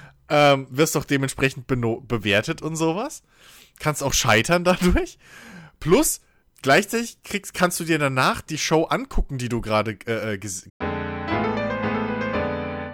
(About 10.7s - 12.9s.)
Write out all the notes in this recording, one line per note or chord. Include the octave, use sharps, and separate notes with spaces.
F2 D3 G#3
E4
A1 A2 E3 G#3 B3 F4
A4
D5
C5
A1 A2 E3 G#3 B3
A4
B4
C5
F2 D3 G#3 B3 D5